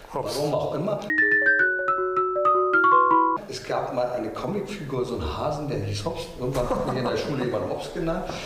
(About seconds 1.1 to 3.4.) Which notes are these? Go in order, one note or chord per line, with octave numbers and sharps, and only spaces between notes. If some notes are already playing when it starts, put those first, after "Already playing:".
Already playing: D#4 A#6
G#4 A6
A6
C#5 G6
F#4 F#6
C#5
E6
F#4
F#4 E6
D5
D#6
F#4
E4 F6
C#6
B4 C6
E4 B5